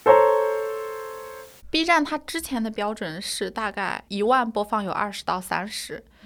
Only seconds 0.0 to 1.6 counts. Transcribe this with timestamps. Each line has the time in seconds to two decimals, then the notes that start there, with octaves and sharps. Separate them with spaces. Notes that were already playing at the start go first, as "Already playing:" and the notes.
0.06 A4 C5 C#5 A#5